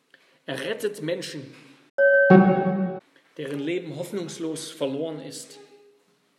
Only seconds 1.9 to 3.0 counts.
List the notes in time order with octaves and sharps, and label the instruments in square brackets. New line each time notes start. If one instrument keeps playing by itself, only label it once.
[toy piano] C#5
C#5
[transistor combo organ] F#3 [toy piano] G5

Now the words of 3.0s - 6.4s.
deren Leben hoffnungslos verloren ist.